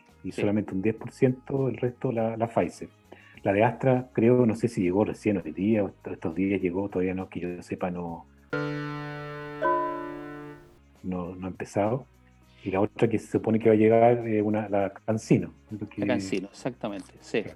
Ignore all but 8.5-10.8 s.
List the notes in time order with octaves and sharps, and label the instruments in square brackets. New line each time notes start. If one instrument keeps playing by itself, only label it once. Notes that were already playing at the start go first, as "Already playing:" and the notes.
[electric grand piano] D3 [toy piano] B4
[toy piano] F4 C#5 D#5